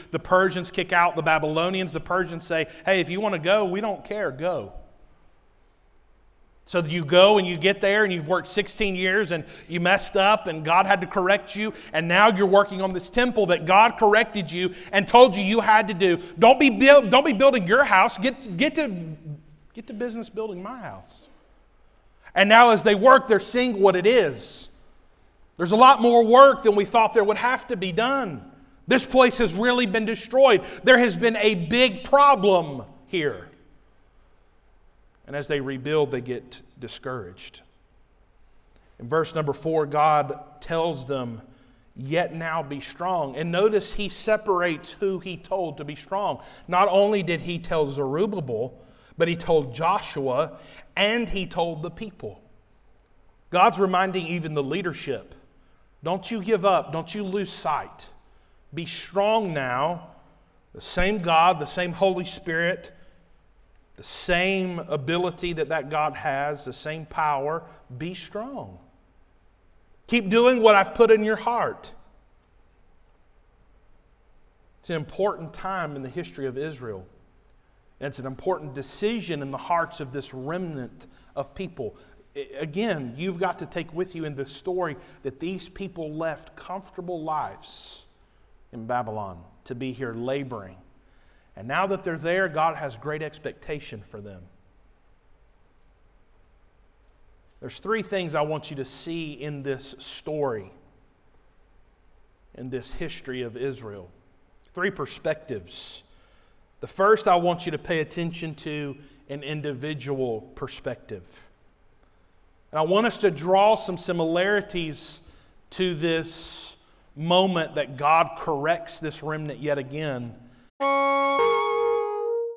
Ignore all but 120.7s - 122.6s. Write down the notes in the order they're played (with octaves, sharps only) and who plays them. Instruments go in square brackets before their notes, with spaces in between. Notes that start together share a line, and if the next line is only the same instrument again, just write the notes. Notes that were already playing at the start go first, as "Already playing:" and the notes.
[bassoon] C#4 [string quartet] C#6
[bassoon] G#4 [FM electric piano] A#4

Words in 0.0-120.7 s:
The Persians kick out the Babylonians. The Persians say, hey, if you want to go, we don't care, go. So you go and you get there and you've worked 16 years and you messed up and God had to correct you and now you're working on this temple that God corrected you and told you you had to do. Don't be, build, don't be building your house. Get, get, to, get to business building my house. And now, as they work, they're seeing what it is. There's a lot more work than we thought there would have to be done. This place has really been destroyed. There has been a big problem here. And as they rebuild, they get discouraged. In verse number four, God tells them, Yet now be strong. And notice he separates who he told to be strong. Not only did he tell Zerubbabel, but he told Joshua and he told the people. God's reminding even the leadership don't you give up, don't you lose sight. Be strong now. The same God, the same Holy Spirit, the same ability that that God has, the same power. Be strong. Keep doing what I've put in your heart. It's an important time in the history of Israel. And it's an important decision in the hearts of this remnant of people. Again, you've got to take with you in this story that these people left comfortable lives in Babylon to be here laboring. And now that they're there, God has great expectation for them. There's three things I want you to see in this story, in this history of Israel. Three perspectives the first, I want you to pay attention to an individual perspective. And I want us to draw some similarities to this moment that God corrects this remnant yet again.